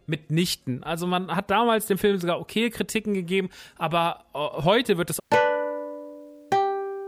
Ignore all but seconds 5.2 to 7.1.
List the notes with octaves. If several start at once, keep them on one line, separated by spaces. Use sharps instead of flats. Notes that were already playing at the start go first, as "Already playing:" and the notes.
D4 B4
G4